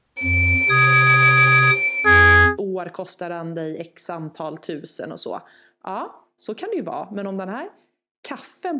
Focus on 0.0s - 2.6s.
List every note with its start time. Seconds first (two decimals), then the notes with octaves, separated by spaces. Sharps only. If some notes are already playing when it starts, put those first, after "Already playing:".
0.23 F2 D7
0.69 C3 D#6 G#6
2.06 F2 G#4